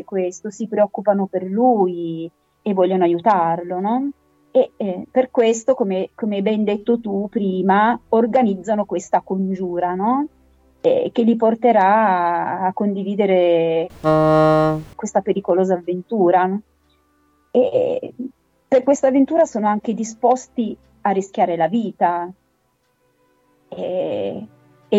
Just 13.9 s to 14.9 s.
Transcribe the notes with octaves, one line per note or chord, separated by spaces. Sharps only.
D#3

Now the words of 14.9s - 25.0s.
questa pericolosa avventura. E per questa avventura sono anche disposti a rischiare la vita. E, e